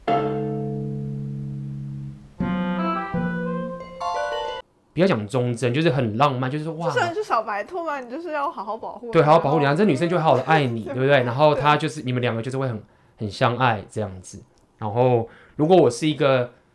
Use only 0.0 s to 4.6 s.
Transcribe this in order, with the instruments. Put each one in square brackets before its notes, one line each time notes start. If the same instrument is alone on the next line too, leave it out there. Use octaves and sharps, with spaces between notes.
[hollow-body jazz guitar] C#2 D#4 A4 F5
[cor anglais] F3 [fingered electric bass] F#3 B3
[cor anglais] E4
G4
[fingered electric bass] F3 A#3 [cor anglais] B4
[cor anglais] C5
[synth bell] C5
F5 A5 C6 C#6
B4 D5 F#6
A#4 A5 F#7
B4 C5